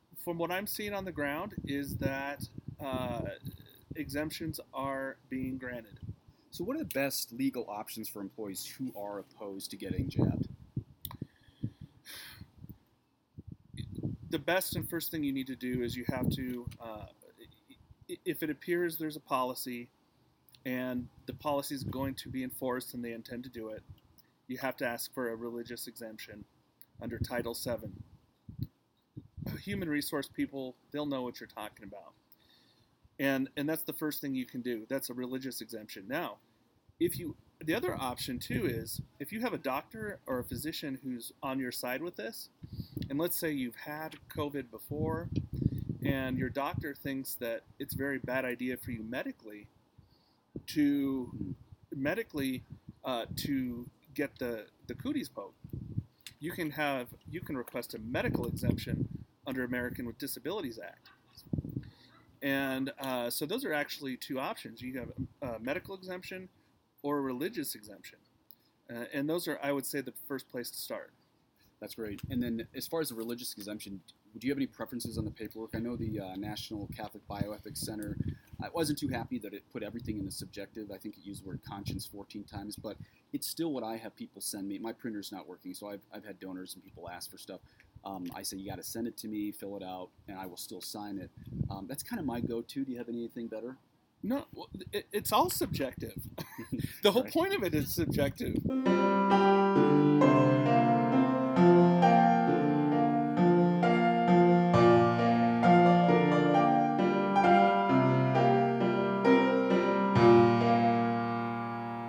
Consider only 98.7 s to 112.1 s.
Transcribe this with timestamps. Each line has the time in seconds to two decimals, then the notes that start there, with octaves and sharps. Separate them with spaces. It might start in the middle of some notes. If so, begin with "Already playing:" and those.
Already playing: C4
98.86 G3
99.30 G3 G4
99.76 D3
100.21 C3 C5
100.66 A#3
101.12 C4
101.56 F3
102.02 A#3 G5
102.47 D3
102.92 A#3
103.37 F3
103.83 A#3 F5
104.28 F3
104.74 A#2 D5
105.19 A#3
105.63 F3 F5
105.86 D5
106.08 D3 A#4
106.32 D5
106.54 A#3 G5
106.99 G3
107.36 G5
107.44 G3 F5
107.89 C3
108.35 A#3 G4
108.80 G3
109.25 C4 A#4
109.70 G3
110.15 A#2
110.61 A#3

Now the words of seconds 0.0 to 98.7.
from what I'm seeing on the ground, is that uh, exemptions are being granted. So, what are the best legal options for employees who are opposed to getting jabbed? The best and first thing you need to do is you have to, uh, if it appears there's a policy and the policy is going to be enforced and they intend to do it, you have to ask for a religious exemption under Title VII. Human resource people, they'll know what you're talking about. And and that's the first thing you can do. That's a religious exemption. Now if you the other option too is if you have a doctor or a physician who's on your side with this and let's say you've had covid before and your doctor thinks that it's a very bad idea for you medically to medically uh, to get the the cooties poke you can have you can request a medical exemption under american with disabilities act and uh, so those are actually two options. You have a medical exemption or a religious exemption. Uh, and those are, I would say, the first place to start. That's great. And then, as far as the religious exemption, do you have any preferences on the paperwork? I know the uh, National Catholic Bioethics Center. I wasn't too happy that it put everything in the subjective. I think it used the word conscience 14 times, but it's still what I have people send me. My printer's not working, so I've, I've had donors and people ask for stuff. Um, I say, you got to send it to me, fill it out, and I will still sign it. Um, that's kind of my go to. Do you have anything better? No, it, it's all subjective. the whole Right. point of it is subjective.